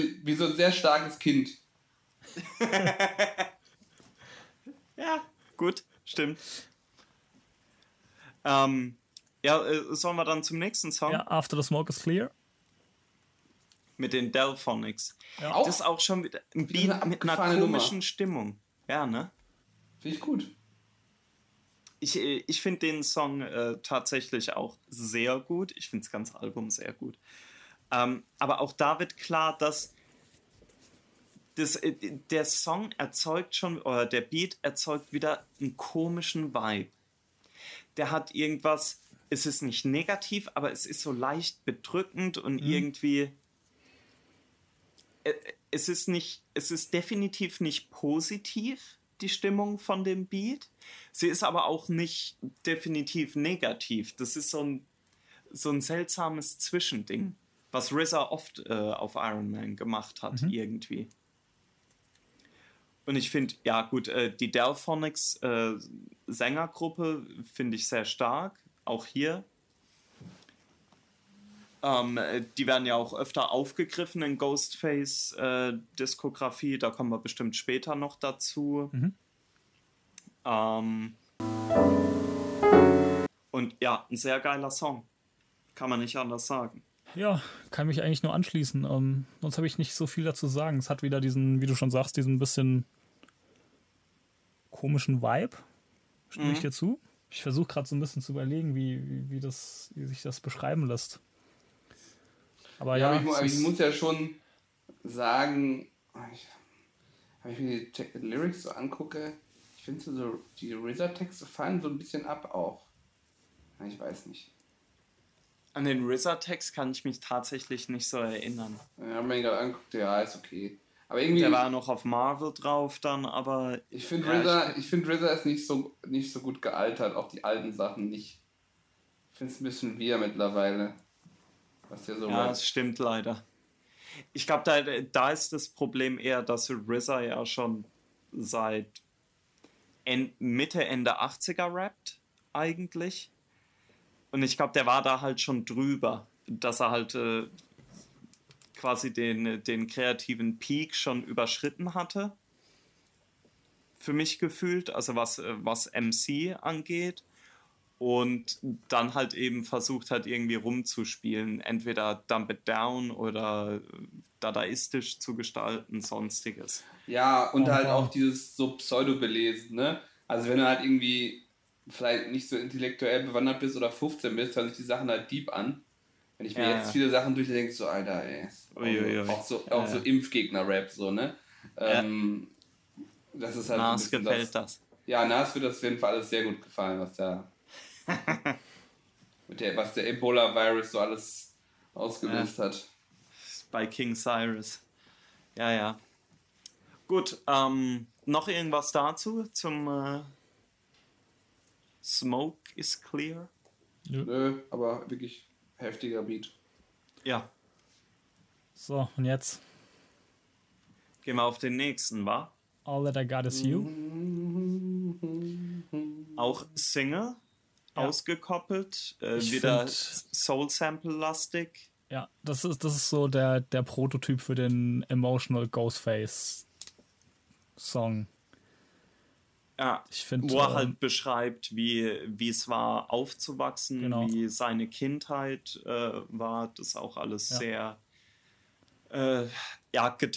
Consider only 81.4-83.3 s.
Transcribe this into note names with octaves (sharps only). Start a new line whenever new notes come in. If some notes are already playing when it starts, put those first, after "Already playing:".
Already playing: A2 B3
E5
F#2 D3 G#3 B3 D5
G#4
F#2 D3 F#3 F#4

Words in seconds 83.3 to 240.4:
und ja, ein sehr geiler Song. Kann man nicht anders sagen. Ja, kann mich eigentlich nur anschließen. Ähm, sonst habe ich nicht so viel dazu sagen. Es hat wieder diesen, wie du schon sagst, diesen bisschen komischen Vibe. Stimme ich dir zu? Ich versuche gerade so ein bisschen zu überlegen, wie, wie, wie, das, wie sich das beschreiben lässt. Aber Ja, ja, aber ich, ich muss ja schon sagen, ich, wenn ich mir die Lyrics so angucke, ich finde so, so, die RZA-Texte fallen so ein bisschen ab auch. Ja, Ich weiß nicht. An den RZA-Text kann ich mich tatsächlich nicht so erinnern. Ich habe mir ihn gerade angeguckt, ja, ist okay. Aber irgendwie, Der war noch auf Marvel drauf dann, aber ich finde Ja, RZA, ich finde RZA ist nicht so, nicht so gut gealtert, auch die alten Sachen nicht. Ich finde es ein bisschen wir mittlerweile. Was der so ja, rappt. es stimmt leider. Ich glaube, da, da ist das Problem eher, dass RZA ja schon seit Mitte, Ende 80er rappt, eigentlich. Und ich glaube, der war da halt schon drüber, dass er halt äh, quasi den, den kreativen Peak schon überschritten hatte. Für mich gefühlt, also was, was MC angeht. Und dann halt eben versucht hat, irgendwie rumzuspielen. Entweder Dump It Down oder dadaistisch zu gestalten, sonstiges. Ja, und Oh, halt wow. auch dieses so Pseudo-Belesen, ne? Also wenn du halt irgendwie vielleicht nicht so intellektuell bewandert bist oder 15 bist, hören sich die Sachen halt deep an. Wenn ich mir Ja, jetzt viele Sachen durchlese, denke ich so, Alter, ey. Uiuiui. Auch so, Ja, auch so. Impfgegner-Rap, so, ne? Ähm, das ist halt ein Nas bisschen gefällt das. Ja, Nas wird das auf jeden Fall alles sehr gut gefallen, was da mit der, was der Ebola-Virus so alles ausgelöst hat. Bei King Cyrus. Ja, ja. Gut, ähm, noch irgendwas dazu zum äh, Smoke is clear? Nö, aber wirklich heftiger Beat. Ja, So, und jetzt gehen wir auf den nächsten, wa? All That I Got Is You. Auch Single, Ja. ausgekoppelt, äh, wieder find- Soul-Sample-lastig. Ja, das ist, das ist so der, der Prototyp für den Emotional Ghostface Song. Ja, Ich finde, wo er ähm, halt beschreibt, wie, wie es war, aufzuwachsen, Genau. wie seine Kindheit äh, war. Das auch alles Ja. sehr äh, ja,